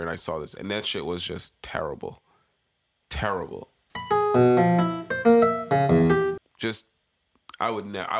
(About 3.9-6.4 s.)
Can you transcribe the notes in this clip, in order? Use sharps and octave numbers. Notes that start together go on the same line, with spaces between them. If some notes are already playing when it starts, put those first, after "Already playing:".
B5
G#4
B2
F3
E4
C5
A#3
E5
C#3
E2
G4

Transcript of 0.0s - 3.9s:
and I saw this, and that shit was just terrible, terrible.